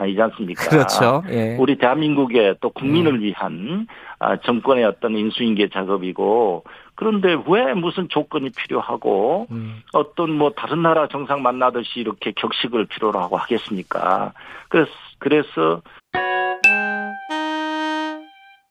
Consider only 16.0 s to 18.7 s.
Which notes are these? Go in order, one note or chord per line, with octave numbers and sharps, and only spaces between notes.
F#4 B4 C#5
G#3 G5 E7
D#4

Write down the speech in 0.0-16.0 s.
아니지 않습니까? 그렇죠. 예. 우리 대한민국의 또 국민을 위한 아, 정권의 어떤 인수인계 작업이고 그런데 왜 무슨 조건이 필요하고 음. 어떤 뭐 다른 나라 정상 만나듯이 이렇게 격식을 필요로 하고 하겠습니까? 그래서 그래서